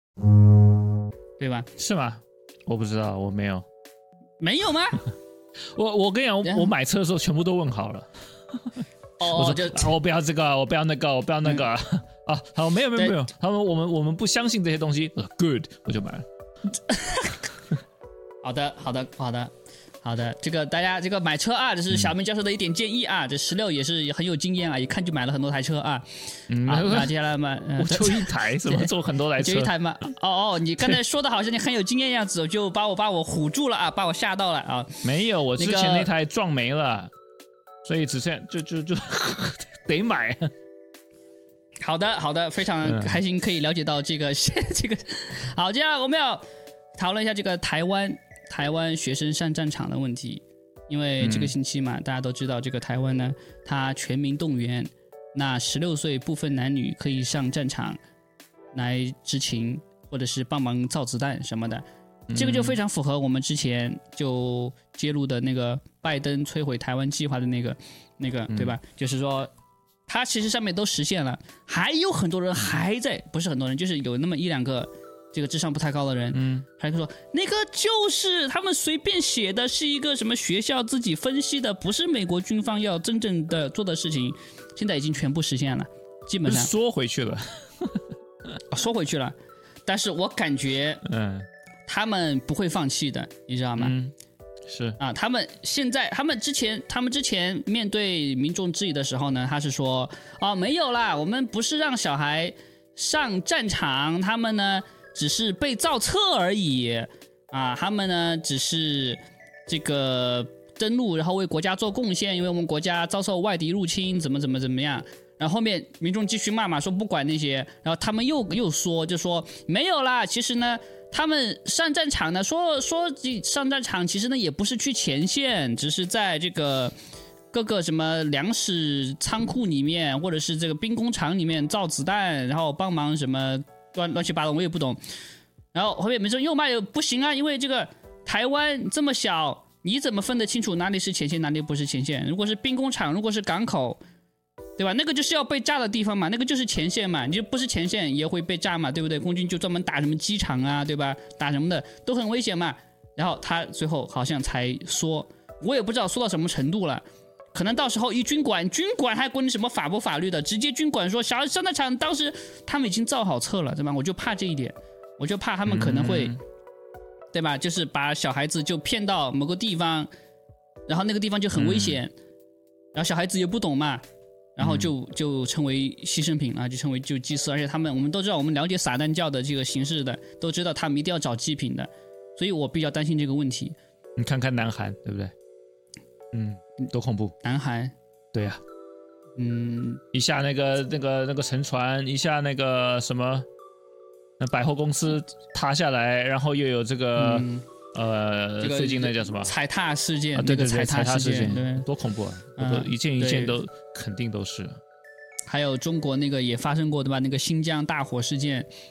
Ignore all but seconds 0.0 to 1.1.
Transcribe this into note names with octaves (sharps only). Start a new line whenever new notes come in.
G#2